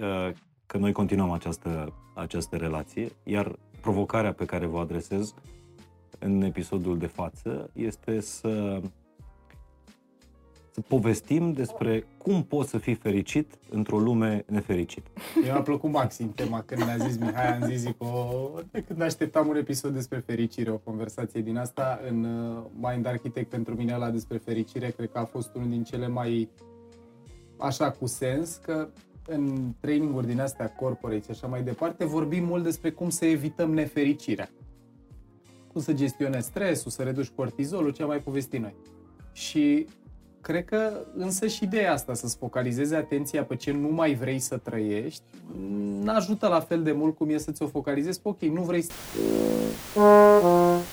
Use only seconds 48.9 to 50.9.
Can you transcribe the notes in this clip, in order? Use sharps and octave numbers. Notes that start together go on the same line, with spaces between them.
A1
G#3
F3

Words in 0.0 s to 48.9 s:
că noi continuăm această, această relație, iar provocarea pe care vă adresez în episodul de față este să să povestim despre cum poți să fii fericit într-o lume nefericită. Eu am plăcut maxim tema când mi-a zis Mihai, am zis zic, o, de când așteptam un episod despre fericire, o conversație din asta, în uh, Mind Architect pentru mine la despre fericire, cred că a fost unul din cele mai așa cu sens, că în traininguri din astea corporate și așa mai departe, vorbim mult despre cum să evităm nefericirea. Cum să gestionezi stresul, să reduci cortizolul, ce am mai povestit noi. Și cred că însă și ideea asta, să-ți focalizezi atenția pe ce nu mai vrei să trăiești, n-ajută la fel de mult cum e să ți-o focalizezi pe ok, nu vrei să